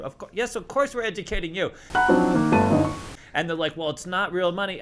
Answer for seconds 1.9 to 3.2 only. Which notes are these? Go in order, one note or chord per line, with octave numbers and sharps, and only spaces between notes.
F#5 A#5 B5 F#6
F3 F#3 C4 D4 D#4 F#4
D#3 A#3
G1 A3 B3 B4 A5 D#7
F#1 D#2 D3 D#5
C#6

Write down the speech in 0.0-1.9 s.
Of course, yes, of course we're educating you.